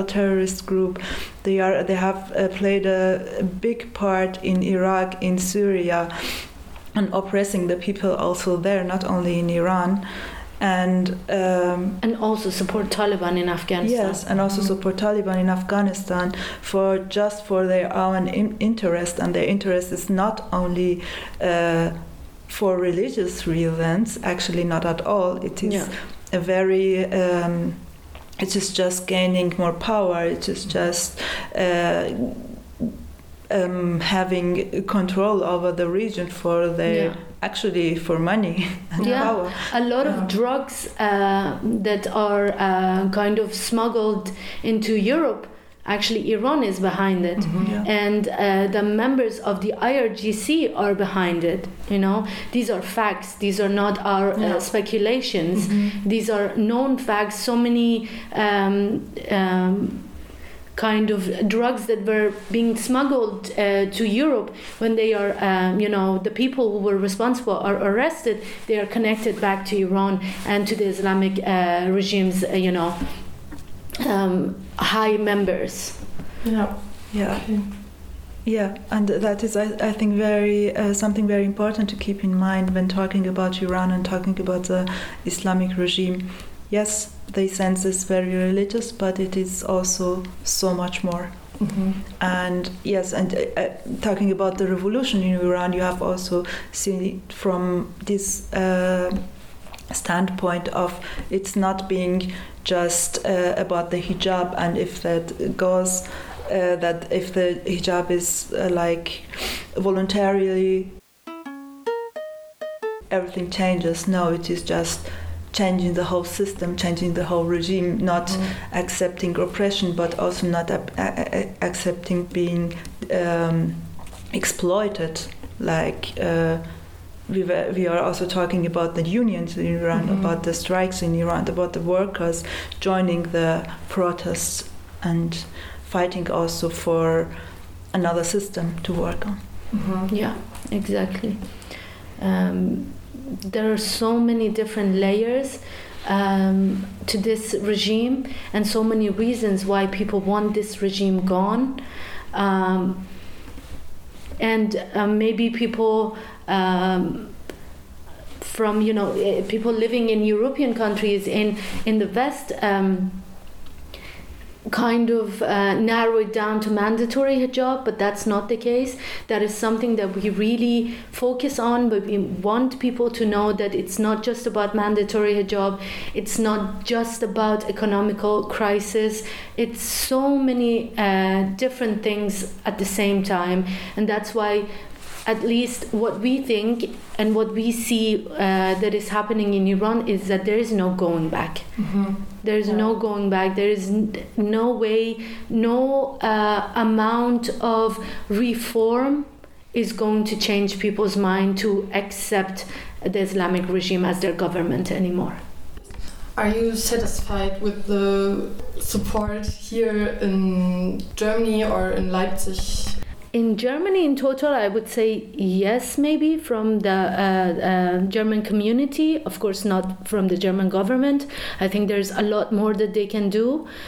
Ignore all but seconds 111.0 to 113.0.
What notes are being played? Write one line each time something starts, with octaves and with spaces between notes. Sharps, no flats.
E4
C#4
A#4
D#5
D#5
A4